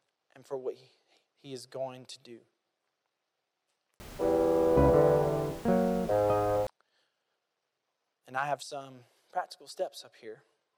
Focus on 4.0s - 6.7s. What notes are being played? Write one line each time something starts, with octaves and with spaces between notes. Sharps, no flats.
E2 E3 G3
C#2 B4
D3
F#3 A#3
G#2
D#5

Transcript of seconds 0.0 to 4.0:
and for what He is going to do.